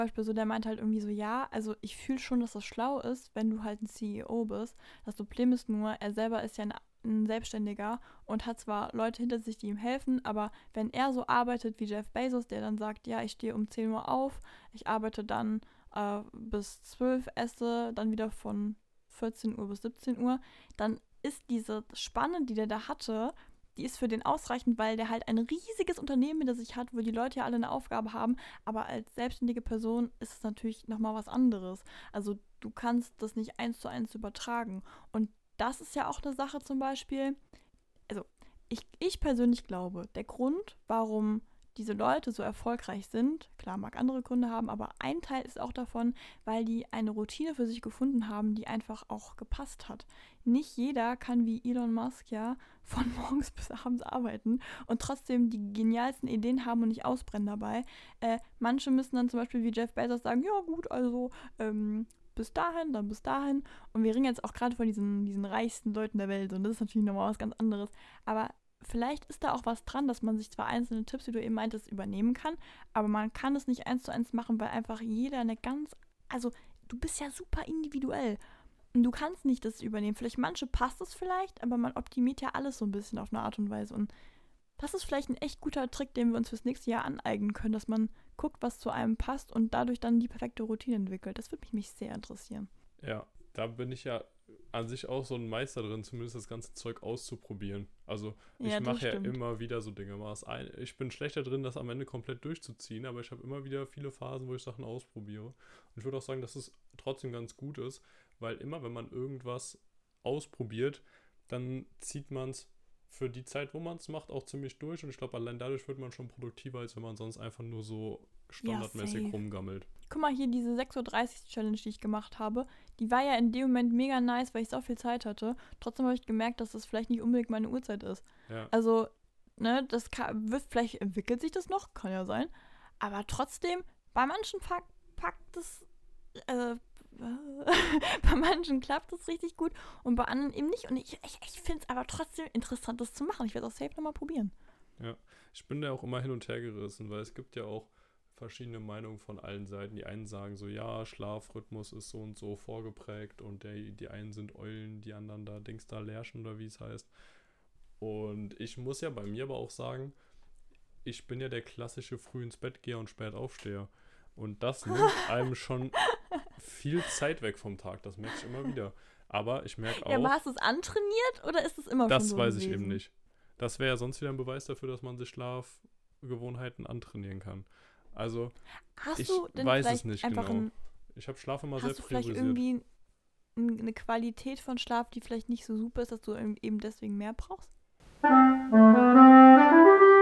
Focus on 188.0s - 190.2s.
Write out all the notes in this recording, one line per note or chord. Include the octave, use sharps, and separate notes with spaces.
D4
C4
A3
B3
C4
D4
E4
G4
G4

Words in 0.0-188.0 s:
Beispiel so, der meinte halt irgendwie so, ja, also ich fühle schon, dass das schlau ist, wenn du halt ein CEO bist. Das Problem ist nur, er selber ist ja ein, ein Selbstständiger und hat zwar Leute hinter sich, die ihm helfen, aber wenn er so arbeitet wie Jeff Bezos, der dann sagt, ja, ich stehe um 10 Uhr auf, ich arbeite dann äh, bis 12 esse, dann wieder von 14 Uhr bis 17 Uhr, dann ist diese Spanne, die der da hatte, die ist für den ausreichend, weil der halt ein riesiges Unternehmen hinter sich hat, wo die Leute ja alle eine Aufgabe haben. Aber als selbstständige Person ist es natürlich nochmal was anderes. Also du kannst das nicht eins zu eins übertragen. Und das ist ja auch eine Sache zum Beispiel. Also ich, ich persönlich glaube, der Grund, warum diese Leute so erfolgreich sind, klar mag andere Gründe haben, aber ein Teil ist auch davon, weil die eine Routine für sich gefunden haben, die einfach auch gepasst hat. Nicht jeder kann wie Elon Musk ja von morgens bis abends arbeiten und trotzdem die genialsten Ideen haben und nicht ausbrennen dabei. Äh, manche müssen dann zum Beispiel wie Jeff Bezos sagen, ja gut, also ähm, bis dahin, dann bis dahin. Und wir reden jetzt auch gerade von diesen, diesen reichsten Leuten der Welt und das ist natürlich nochmal was ganz anderes. Aber vielleicht ist da auch was dran, dass man sich zwar einzelne Tipps, wie du eben meintest, übernehmen kann, aber man kann es nicht eins zu eins machen, weil einfach jeder eine ganz, also du bist ja super individuell und du kannst nicht das übernehmen. Vielleicht manche passt es vielleicht, aber man optimiert ja alles so ein bisschen auf eine Art und Weise und das ist vielleicht ein echt guter Trick, den wir uns fürs nächste Jahr aneignen können, dass man guckt, was zu einem passt und dadurch dann die perfekte Routine entwickelt. Das würde mich, mich sehr interessieren. Ja, da bin ich ja an sich auch so ein Meister drin, zumindest das ganze Zeug auszuprobieren. Also ich ja, mache ja immer wieder so Dinge. Ich bin schlechter drin, das am Ende komplett durchzuziehen, aber ich habe immer wieder viele Phasen, wo ich Sachen ausprobiere. Und ich würde auch sagen, dass es trotzdem ganz gut ist, weil immer, wenn man irgendwas ausprobiert, dann zieht man es für die Zeit, wo man es macht, auch ziemlich durch. Und ich glaube, allein dadurch wird man schon produktiver, als wenn man sonst einfach nur so standardmäßig ja, rumgammelt. Guck mal hier, diese 6.30 Uhr Challenge, die ich gemacht habe, die war ja in dem Moment mega nice, weil ich so viel Zeit hatte. Trotzdem habe ich gemerkt, dass das vielleicht nicht unbedingt meine Uhrzeit ist. Ja. Also, ne, das kann, wird, vielleicht entwickelt sich das noch, kann ja sein. Aber trotzdem, bei manchen packt, packt es, äh, bei manchen klappt es richtig gut und bei anderen eben nicht. Und ich, ich, ich finde es aber trotzdem interessant, das zu machen. Ich werde es auch safe nochmal probieren. Ja, ich bin da auch immer hin und her gerissen, weil es gibt ja auch verschiedene Meinungen von allen Seiten. Die einen sagen so, ja, Schlafrhythmus ist so und so vorgeprägt und der, die einen sind Eulen, die anderen da Dings da Lärchen oder wie es heißt. Und ich muss ja bei mir aber auch sagen, ich bin ja der klassische früh ins Bett geher und spät aufsteher. Und das nimmt einem schon viel Zeit weg vom Tag. Das merke ich immer wieder. Aber ich merke auch. Ja, aber hast du es antrainiert oder ist es immer das schon so weiß ich gewesen? eben nicht. Das wäre ja sonst wieder ein Beweis dafür, dass man sich Schlafgewohnheiten antrainieren kann. Also, Hast ich du denn weiß es nicht genau. ein, ich habe Schlaf immer hast du vielleicht priorisiert. irgendwie eine Qualität von Schlaf, die vielleicht nicht so super ist, dass du eben- deswegen mehr brauchst?